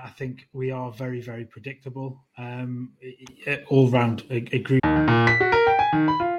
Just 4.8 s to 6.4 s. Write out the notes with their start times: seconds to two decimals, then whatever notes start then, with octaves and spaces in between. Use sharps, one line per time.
4.83 D#2
4.96 D#3
5.08 A#2
5.27 B6
5.40 F#4
5.52 A#4
5.67 G5
5.79 G#5
5.93 D#3
6.08 B5
6.20 F4